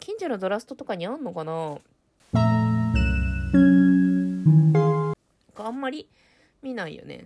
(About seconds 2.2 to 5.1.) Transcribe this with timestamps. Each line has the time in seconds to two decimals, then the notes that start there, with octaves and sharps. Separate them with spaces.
2.33 F2 A#2 A3 E5 A#5
2.94 C2 F#2 F#6 E7
3.53 F#3 C#4 G#6
4.46 D#3 E3
4.75 G#4 F5 C6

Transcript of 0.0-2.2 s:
近所のドラストとかにあんのかな？